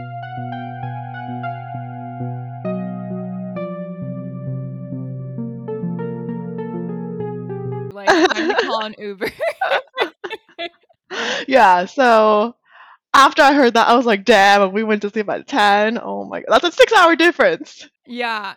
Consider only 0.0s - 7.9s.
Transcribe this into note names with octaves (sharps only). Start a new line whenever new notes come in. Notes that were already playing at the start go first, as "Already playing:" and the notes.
Already playing: B2 F5
F#5
B2
G5
B2 G#5
F#5
B2
F5
B2
B2
F#3 D#5
F#3
F3 D5
C3
C3
C3
A#3
A4
F3
A#4
A#3 A#4
A4
F3
G#4
B2 G#4
G4
B2
G#4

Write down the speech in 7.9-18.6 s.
Like time to call an Uber. yeah. So after I heard that, I was like, damn. And we went to sleep at 10. Oh my God. That's a six hour difference. yeah.